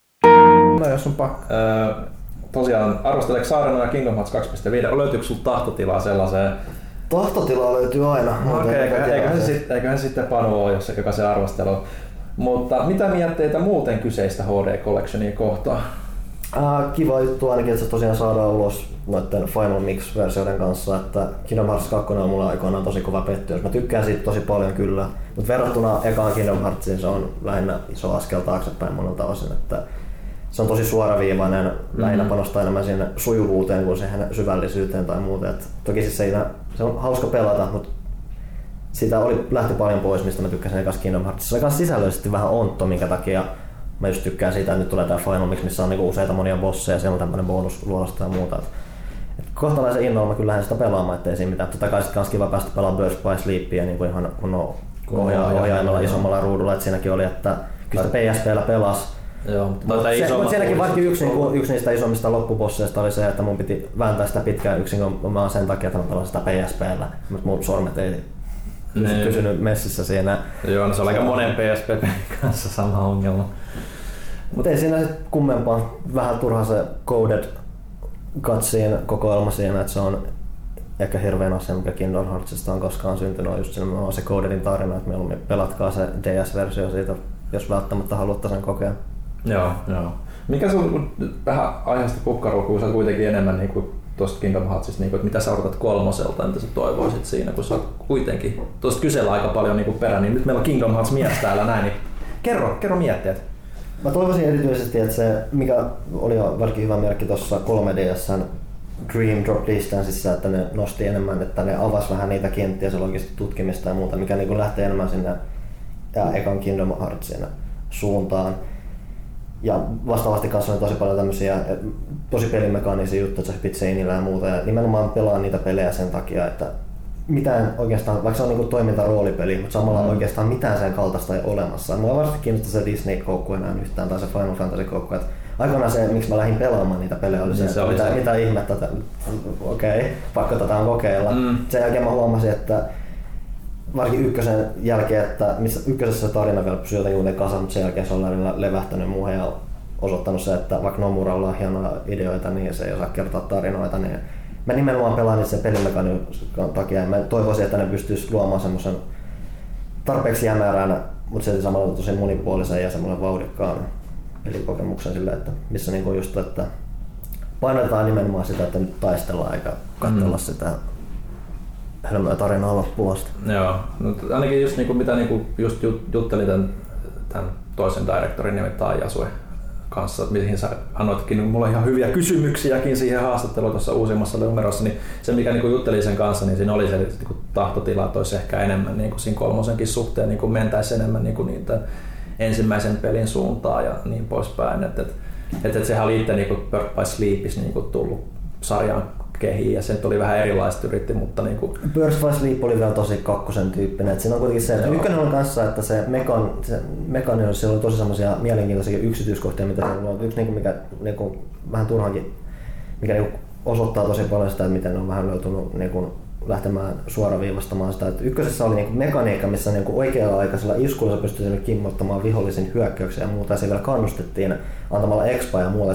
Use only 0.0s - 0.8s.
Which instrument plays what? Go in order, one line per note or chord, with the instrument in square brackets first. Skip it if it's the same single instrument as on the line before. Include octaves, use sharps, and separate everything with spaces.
[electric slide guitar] F#2 F3 A#3 D#4 [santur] A#4